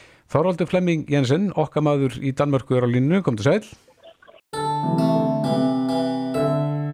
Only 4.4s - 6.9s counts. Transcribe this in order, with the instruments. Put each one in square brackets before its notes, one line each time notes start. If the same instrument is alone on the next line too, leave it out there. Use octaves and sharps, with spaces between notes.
[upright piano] D3 [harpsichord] A4
[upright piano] C3 E3
[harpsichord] A3
[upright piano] D3
[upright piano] C3 [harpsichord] E3
[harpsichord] E3
[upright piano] D3 [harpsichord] E5